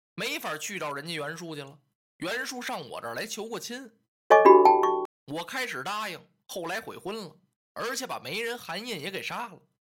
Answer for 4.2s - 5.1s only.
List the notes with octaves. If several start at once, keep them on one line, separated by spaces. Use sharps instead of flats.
A4 C#5 D#5 G#5 C#6 D6
D4 E4 F#4 G4 B5
G5 A5
C#6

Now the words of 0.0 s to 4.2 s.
没法去找人家袁术去了。袁术上我这儿来求过亲，